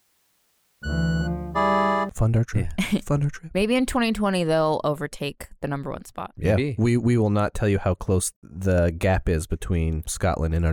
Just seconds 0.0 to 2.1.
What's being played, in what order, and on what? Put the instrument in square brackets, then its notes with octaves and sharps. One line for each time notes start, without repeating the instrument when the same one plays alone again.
[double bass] D2 E3 [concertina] F#6
[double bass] F3
[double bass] G3 [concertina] E4 G#4 D5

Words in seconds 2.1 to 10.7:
Fund our trip. Fund our trip. Maybe in 2020 they'll overtake the number one spot. Yeah, Maybe. we we will not tell you how close the gap is between Scotland and our